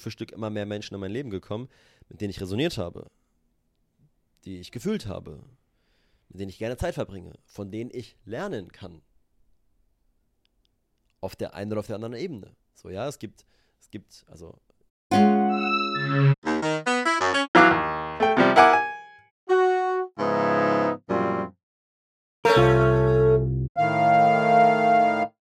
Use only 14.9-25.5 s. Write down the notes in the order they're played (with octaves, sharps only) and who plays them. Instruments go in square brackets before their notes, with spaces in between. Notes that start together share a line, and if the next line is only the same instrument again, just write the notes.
[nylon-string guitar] G#3 C#4 F4 [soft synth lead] F#5
[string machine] E6
[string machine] C#3 [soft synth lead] A6
[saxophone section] D#2
D#3
B3
E4
F#2
C#4
[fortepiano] E3 F#3 F5 D6 F#6
D#2
A3 G5
C3 F3 G3
E4 A#4 F#5 G#5 D6
G#5
[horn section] F#4
G#2 C#3 F3 B3 D#4 E4
F#2 A#2 F3 G3 C4 C#4
[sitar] A3 C#4 [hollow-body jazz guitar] A#4
[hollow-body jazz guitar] C2 F4
[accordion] A2 D#3 F5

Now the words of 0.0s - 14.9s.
für Stück, immer mehr Menschen in mein Leben gekommen, mit denen ich resoniert habe, die ich gefühlt habe, mit denen ich gerne Zeit verbringe, von denen ich lernen kann auf der einen oder auf der anderen Ebene. So, ja, es gibt, es gibt, also